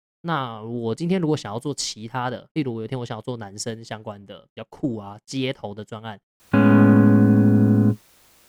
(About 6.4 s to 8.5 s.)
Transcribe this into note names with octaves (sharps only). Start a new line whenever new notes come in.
A2 G#3 B3 C#4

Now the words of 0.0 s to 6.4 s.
那我今天如果想要做其他的，例如有一天我想要做男生相关的比较酷啊街头的专案，